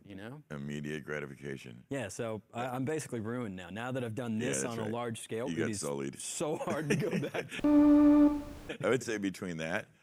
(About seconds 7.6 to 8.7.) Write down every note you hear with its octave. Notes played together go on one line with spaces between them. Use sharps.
D4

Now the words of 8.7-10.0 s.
I would say between that,